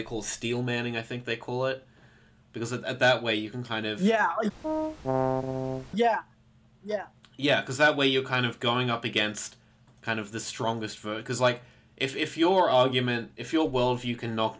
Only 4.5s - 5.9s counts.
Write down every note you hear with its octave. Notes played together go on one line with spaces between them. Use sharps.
D#4
C3
C3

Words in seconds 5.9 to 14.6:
yeah, yeah. yeah, because that way you're kind of going up against kind of the strongest ver Because like, if if your argument, if your worldview can knock